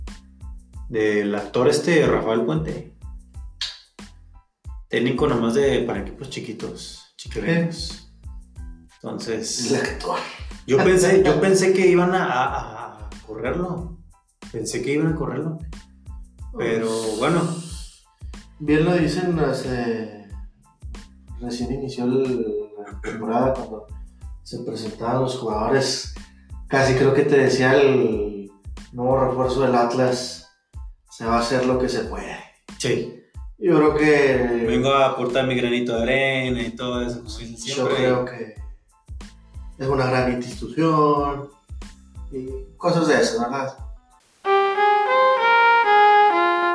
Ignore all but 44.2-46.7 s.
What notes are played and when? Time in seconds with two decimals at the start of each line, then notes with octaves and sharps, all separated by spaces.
44.45 G4
44.77 G#4
45.08 C5
45.39 A#4
45.86 G#4
46.32 F4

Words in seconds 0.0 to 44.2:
del actor este Rafael Puente. Técnico nomás de para equipos chiquitos, chiquitos. Entonces. Yo pensé, yo pensé que iban a, correrlo. Pensé que iban a correrlo. Pero bueno. Bien lo dicen las recién inició la temporada cuando se presentaban los jugadores, casi creo que te decía el nuevo refuerzo del Atlas, se va a hacer lo que se puede. Sí. Yo creo que... Vengo a aportar mi granito de arena y todo eso. Yo creo que es una gran institución y cosas de eso, ¿verdad?